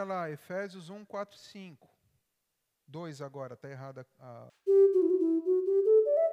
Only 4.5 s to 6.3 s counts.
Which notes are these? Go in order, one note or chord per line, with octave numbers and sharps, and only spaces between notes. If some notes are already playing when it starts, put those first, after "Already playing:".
G4
F#4
E4
F#4
E4
F#4
G4
A4
D5
E5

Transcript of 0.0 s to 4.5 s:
lá, Efésios 1, 4 5. 2 agora, está errada.